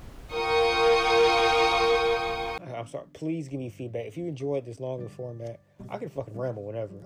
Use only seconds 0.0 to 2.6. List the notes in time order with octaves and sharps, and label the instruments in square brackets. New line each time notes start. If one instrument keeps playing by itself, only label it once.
[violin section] F4 A#4 G5 C#6 D#6